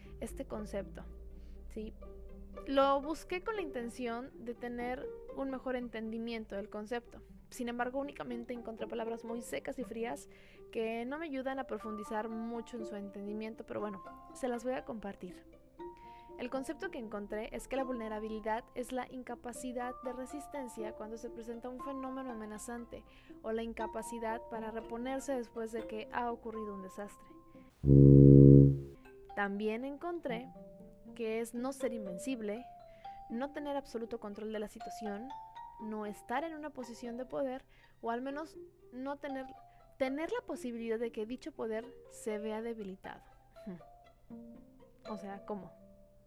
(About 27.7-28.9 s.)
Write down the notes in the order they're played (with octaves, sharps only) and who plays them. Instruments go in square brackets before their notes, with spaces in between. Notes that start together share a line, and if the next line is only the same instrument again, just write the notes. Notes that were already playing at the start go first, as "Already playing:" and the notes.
[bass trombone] C#2